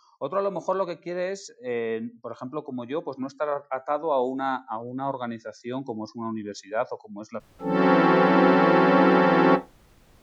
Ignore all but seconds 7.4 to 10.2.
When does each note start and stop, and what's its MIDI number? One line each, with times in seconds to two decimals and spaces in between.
7.61 9.55 52
7.61 9.55 54
7.61 9.55 60
7.61 9.55 61
7.61 9.55 69